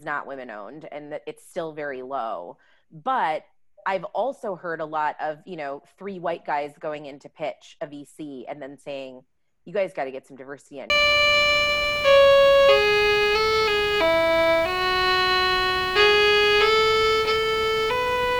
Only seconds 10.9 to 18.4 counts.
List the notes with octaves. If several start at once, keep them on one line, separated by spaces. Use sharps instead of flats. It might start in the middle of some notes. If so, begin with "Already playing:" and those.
Already playing: D5
C#5
G#4
A4
G#4
E4
F#4
G#4
A4
A4
B4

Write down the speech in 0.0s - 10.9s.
not women owned and it's still very low. But I've also heard a lot of, you know, three white guys going in to pitch a VC and then saying, you guys got to get some diversity on